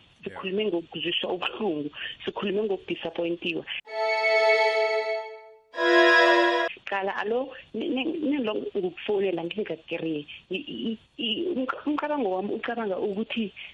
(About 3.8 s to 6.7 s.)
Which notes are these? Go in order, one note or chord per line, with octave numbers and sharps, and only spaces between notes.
A4 E5 C#7
F4 B4 D5 E5 G#6 A#6